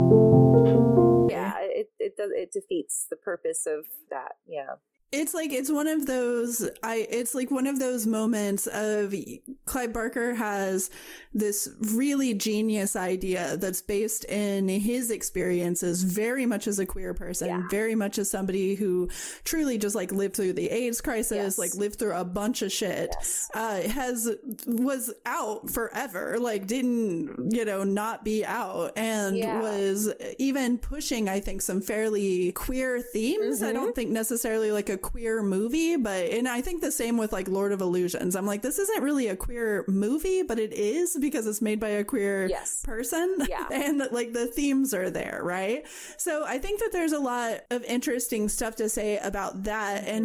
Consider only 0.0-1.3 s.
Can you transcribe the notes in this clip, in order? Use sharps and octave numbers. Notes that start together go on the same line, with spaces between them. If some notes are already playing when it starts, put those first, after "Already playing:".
Already playing: C3 F3
A3
C3
A#4
A#3
F4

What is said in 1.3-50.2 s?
yeah, it, it does, it defeats the purpose of that. Yeah. It's like it's one of those I it's like one of those moments of Clive Barker has this really genius idea that's based in his experiences very much as a queer person, Yeah. very much as somebody who truly just like lived through the AIDS crisis, Yes. like lived through a bunch of shit. Yes. Uh has was out forever, like didn't, you know, not be out and Yeah. was even pushing I think some fairly queer themes. I don't think necessarily like a queer movie, but, and I think the same with like Lord of Illusions. I'm like, this isn't really a queer movie, but it is because it's made by a queer Yes. person. Yeah. and like the themes are there, right? So I think that there's a lot of interesting stuff to say about that and